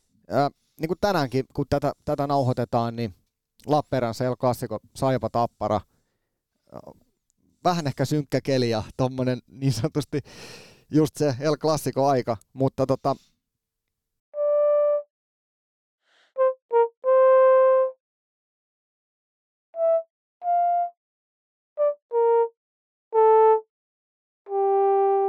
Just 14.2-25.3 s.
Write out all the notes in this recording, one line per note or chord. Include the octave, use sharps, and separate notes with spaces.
D5
C5
A#4
C5
E5
F5
D5
A#4
A4
G4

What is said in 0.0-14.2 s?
Ää, niin kuin tänäänkin, kun tätä, tätä nauhoitetaan, niin Lappeenrannassa El Clasico, Saipa Tappara, vähän ehkä synkkä keli ja tommonen niin sanotusti just se El Clasico aika, mutta tota,